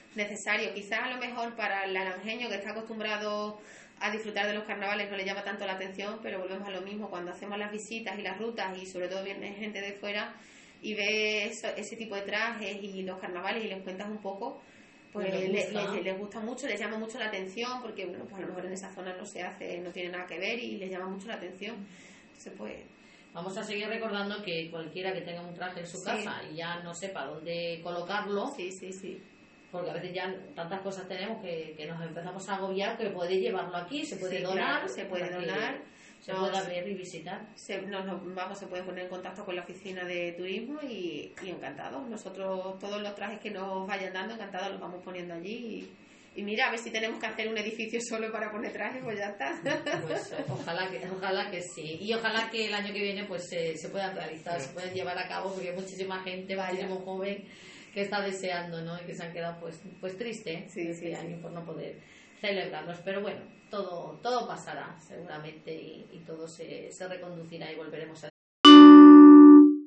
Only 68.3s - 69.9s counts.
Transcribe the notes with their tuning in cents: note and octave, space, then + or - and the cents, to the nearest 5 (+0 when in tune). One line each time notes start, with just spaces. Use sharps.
D4 +0 F#4 +0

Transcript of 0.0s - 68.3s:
necesario. Quizás a lo mejor para el aranjeño que está acostumbrado a disfrutar de los carnavales no le llama tanto la atención, pero volvemos a lo mismo cuando hacemos las visitas y las rutas y sobre todo viene gente de fuera y ve eso, ese tipo de trajes y los carnavales y les cuentas un poco, pues Les les, gusta. les- les gusta mucho, les llama mucho la atención porque bueno, pues a lo mejor en esa zona no se hace, no tiene nada que ver y les llama mucho la atención. Entonces pues Vamos a seguir recordando que cualquiera que tenga un traje en su Sí. casa y ya no sepa dónde colocarlo, sí, sí, sí. porque a veces ya tantas cosas tenemos que, que nos empezamos a agobiar que puede llevarlo aquí, se puede Sí, donar, claro, se puede donar. se sí. ver y visitar. se, nos, nos- vamos, se puede poner en contacto con la oficina de turismo y, y encantados. Nosotros todos los trajes que nos vayan dando, encantados los vamos poniendo allí. Y, y mira, a ver si tenemos que hacer un edificio solo para poner trajes, pues ya está. Pues ojalá que, ojalá que sí. Y ojalá que el año que viene pues se, se puedan realizar, se puedan llevar a cabo, porque muchísima gente, muchísimo joven que está deseando, ¿no? Y que se han quedado pues, pues tristes Sí, este sí, año por no poder celebrarlos. Pero bueno, todo, todo pasará seguramente y, y todo se, se reconducirá y volveremos a